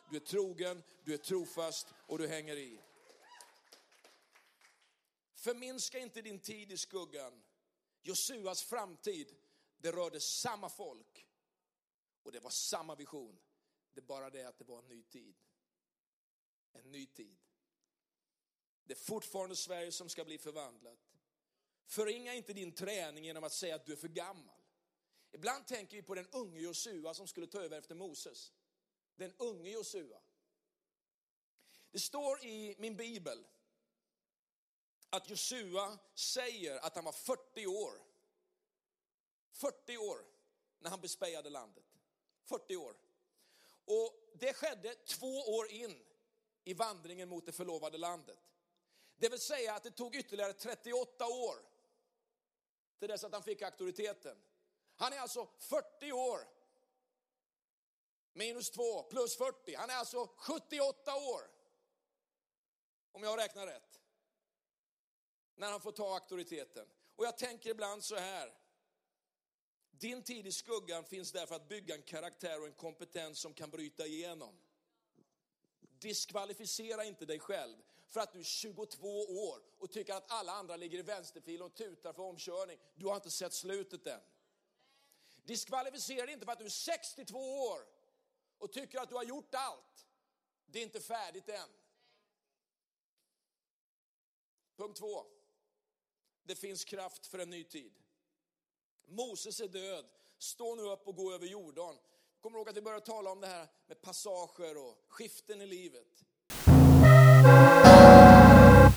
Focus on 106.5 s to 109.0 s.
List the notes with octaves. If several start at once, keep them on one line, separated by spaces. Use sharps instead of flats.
E2 C#3 C4
C3 D#5 E5
E3 C#4 C5
C2 G2 A#2 F#3 G#3 B3